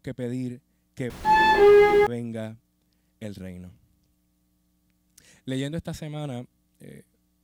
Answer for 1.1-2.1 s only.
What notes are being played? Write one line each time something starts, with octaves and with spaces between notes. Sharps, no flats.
A5
G#4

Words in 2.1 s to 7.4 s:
venga el reino. Leyendo esta semana, eh,